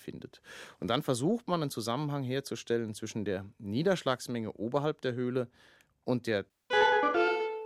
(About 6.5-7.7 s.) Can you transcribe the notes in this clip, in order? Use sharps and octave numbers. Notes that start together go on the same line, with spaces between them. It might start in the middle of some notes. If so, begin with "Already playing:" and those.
G#4 B4
A4
G#4
D4
F4 A4